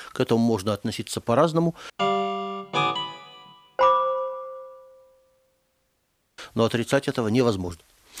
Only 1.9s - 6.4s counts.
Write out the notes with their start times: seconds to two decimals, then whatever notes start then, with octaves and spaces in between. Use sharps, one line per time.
2.00 G3 F5
2.74 A1 B3 G#5 D6 D#6
2.96 B5
3.79 C5 B5 D6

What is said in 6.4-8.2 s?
но отрицать этого невозможно.